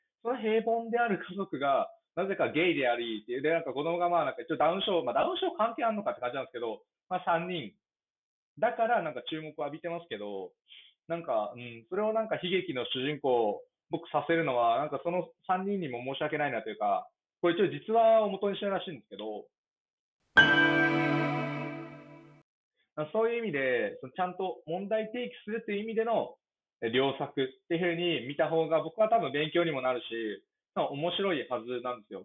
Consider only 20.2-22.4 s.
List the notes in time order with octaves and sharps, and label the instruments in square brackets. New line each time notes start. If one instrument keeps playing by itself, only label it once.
[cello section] D3 B3 E4 [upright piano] G6 F#7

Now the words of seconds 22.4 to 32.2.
そういう意味で、そのちゃんと問題提起するっていう意味での良作っていうふうに見た方が僕は多分勉強にもなるし、面白いはずなんですよ。